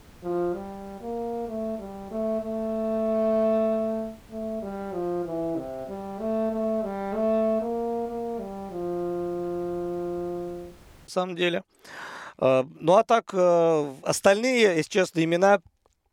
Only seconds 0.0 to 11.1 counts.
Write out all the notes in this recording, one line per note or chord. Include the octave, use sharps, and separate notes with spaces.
F3
G3
A#3
A3
G3
A3
A3
A3
G3
F3
E3
C3
G3
A3
A3
G3
A3
A#3
A#3
G3
F3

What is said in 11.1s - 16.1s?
самом деле. Ну а так, остальные, если честно, имена